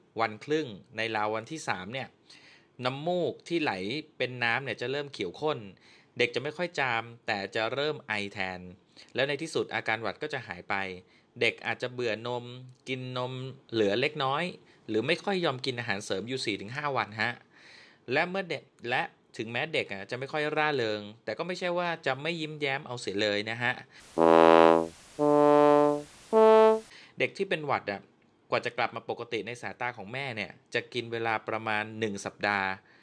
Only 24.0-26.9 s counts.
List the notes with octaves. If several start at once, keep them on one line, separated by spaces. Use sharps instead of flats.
E2
D3
A3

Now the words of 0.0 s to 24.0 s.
วันครึ่ง ในราววันที่ 3 เนี่ย น้ำมูกที่ไหลเป็นน้ำเนี่ยจะเริ่มเขียวข้นเด็กจะไม่ค่อยจาม แต่จะเริ่มไอแทนแล้วในที่สุดอาการหวัดก็จะหายไปเด็กอาจจะเบื่อนมกินนมเหลือเล็กน้อย หรือไม่ค่อยยอมกินอาหารเสริมอยู่4-5 วันฮะ และเมื่อเด็กและถึงแม้เด็กอะจะไม่ค่อยร่าเริง แต่ก็ไม่ใช่ว่าจะไม่ยิ้มแย้มเอาเสียเลยนะฮะ